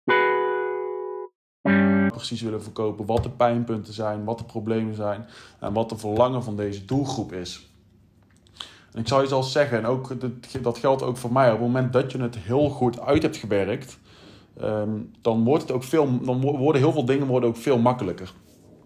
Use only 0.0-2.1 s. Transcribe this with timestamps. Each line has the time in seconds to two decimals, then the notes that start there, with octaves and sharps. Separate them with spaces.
0.08 F#4 G#4 B4
1.65 G2 G3 C#4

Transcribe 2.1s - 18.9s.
precies willen verkopen. Wat de pijnpunten zijn, wat de problemen zijn en wat de verlangen van deze doelgroep is. En ik zou je zelfs zeggen, en ook, dat geldt ook voor mij, op het moment dat je het heel goed uit hebt gewerkt, ehm, dan, wordt het ook veel, dan worden heel veel dingen worden ook veel makkelijker.